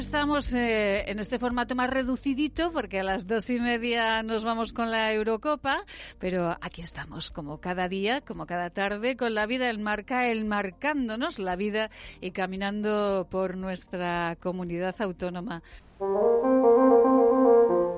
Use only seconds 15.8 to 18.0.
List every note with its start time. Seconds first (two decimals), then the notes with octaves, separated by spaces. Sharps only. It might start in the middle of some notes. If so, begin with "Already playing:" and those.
16.01 G3
16.15 G#3
16.22 A#3
16.43 C4
16.63 A#3
16.77 C4
16.91 A#3
17.04 C4
17.18 A#3
17.32 C4
17.46 A#3
17.69 F3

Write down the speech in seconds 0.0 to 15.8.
estamos eh, en este formato más reducidito porque a las dos y media nos vamos con la Eurocopa, pero aquí estamos como cada día, como cada tarde, con la vida en marca, el marcándonos la vida y caminando por nuestra comunidad autónoma.